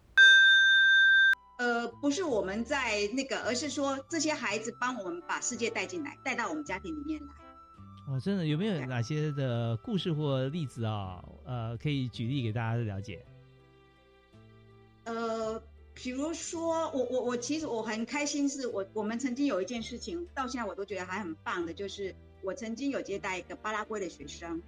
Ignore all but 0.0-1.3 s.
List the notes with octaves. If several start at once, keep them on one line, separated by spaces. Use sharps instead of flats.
G6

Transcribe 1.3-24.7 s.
呃，不是我们在那个，而是说这些孩子帮我们把世界带进来，带到我们家庭里面来。哦，真的有没有哪些的故事或例子啊？呃，可以举例给大家了解。呃，比如说，我我我其实我很开心，是我我们曾经有一件事情，到现在我都觉得还很棒的，就是我曾经有接待一个巴拉圭的学生。